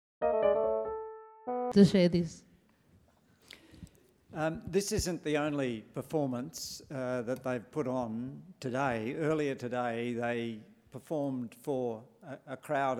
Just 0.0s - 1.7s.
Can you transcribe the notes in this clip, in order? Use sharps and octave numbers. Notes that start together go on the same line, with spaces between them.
A#3 D#5
A3
G#3 D5
A3 D5
C#5
A4
B3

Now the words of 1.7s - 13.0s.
to share this. Um, this isn't the only performance uh, that they've put on today. Earlier today, they performed for a, a crowd